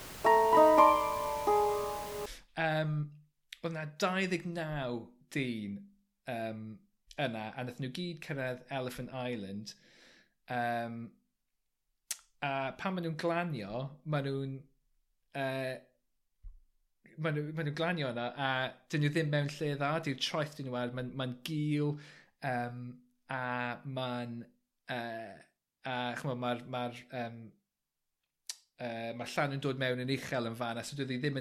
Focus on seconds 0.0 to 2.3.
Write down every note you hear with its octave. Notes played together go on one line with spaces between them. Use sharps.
A3 A#5
D#4 A#5 B5
D5 A5 C6 D6
G#4